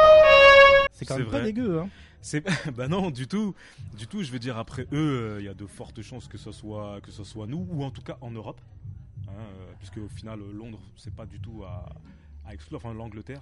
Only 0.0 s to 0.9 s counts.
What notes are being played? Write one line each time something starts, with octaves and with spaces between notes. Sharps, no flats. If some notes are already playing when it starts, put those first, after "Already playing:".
Already playing: D#5
C#5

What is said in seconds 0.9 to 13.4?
C'est quand même pas dégueu, hein. C'est bah non, du tout, du tout. Je veux dire après eux, il y a de fortes chances que ce soit que ce soit nous ou en tout cas en Europe, hein, euh, puisque au final Londres c'est pas du tout à à exclure, enfin l'Angleterre.